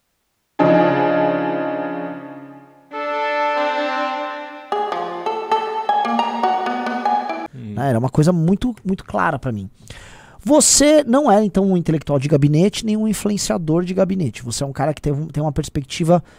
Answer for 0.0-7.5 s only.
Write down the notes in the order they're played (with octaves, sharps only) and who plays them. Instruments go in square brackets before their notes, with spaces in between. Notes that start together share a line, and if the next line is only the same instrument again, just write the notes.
[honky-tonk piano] C#3 F3 D4 D#4 G#4
[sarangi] D4 [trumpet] A4
[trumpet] C4
[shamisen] G#4
F3
A4
A4
G#5
A#3
A#5
F#4
B3
B3
G#5
E4